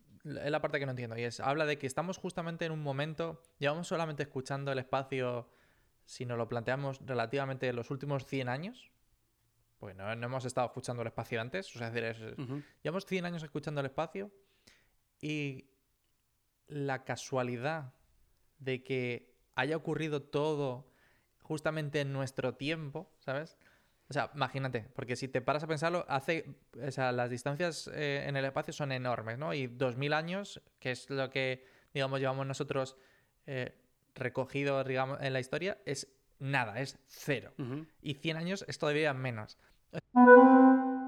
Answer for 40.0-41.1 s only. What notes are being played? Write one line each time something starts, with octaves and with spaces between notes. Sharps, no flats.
B3
B4
C4